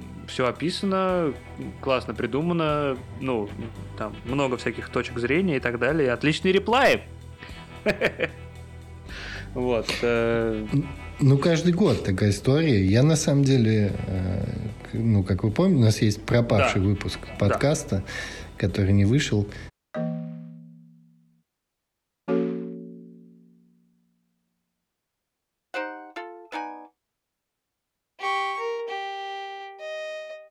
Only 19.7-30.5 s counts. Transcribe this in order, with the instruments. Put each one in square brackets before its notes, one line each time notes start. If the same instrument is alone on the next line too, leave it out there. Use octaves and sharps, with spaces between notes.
[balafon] E3 A#3 D#5
F3 A#3 C#4 F#4 A4 C#5
[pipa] D#4 G4 C5 F#5
F4 A4
B3 D#4 D5 G#5
[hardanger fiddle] G4 C#6
A#4
G4
D#5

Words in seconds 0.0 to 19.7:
все описано, классно придумано, ну, там много всяких точек зрения и так далее. Отличные реплаи. Вот. Э, ну, каждый год такая история. Я на самом деле, э, ну, как вы помните, у нас есть пропавший да. выпуск подкаста, да. который не вышел.